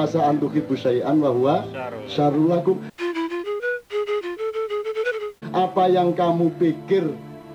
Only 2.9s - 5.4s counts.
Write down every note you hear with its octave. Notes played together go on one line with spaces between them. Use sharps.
F4
E4
F4
G#4
B4
G#4
G#4
F4
A4
A4
G#4
A4
A4
B4
A4
G#4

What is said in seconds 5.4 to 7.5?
Apa yang kamu pikir